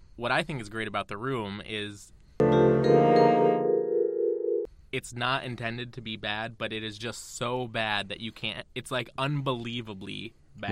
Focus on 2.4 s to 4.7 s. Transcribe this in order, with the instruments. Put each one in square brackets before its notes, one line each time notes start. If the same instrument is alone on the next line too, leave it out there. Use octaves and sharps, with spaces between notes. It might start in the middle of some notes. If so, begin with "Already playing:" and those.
Already playing: [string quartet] D2 C#3 F3 A3 D4 [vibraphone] A4 B4
[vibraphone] F4 G4
[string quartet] D3 F3 A#3 D#4 [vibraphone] G#4 A#4
[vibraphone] G#4 A#4